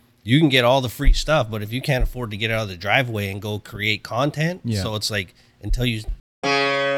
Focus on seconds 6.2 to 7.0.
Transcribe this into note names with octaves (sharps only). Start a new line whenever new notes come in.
C#3 C#4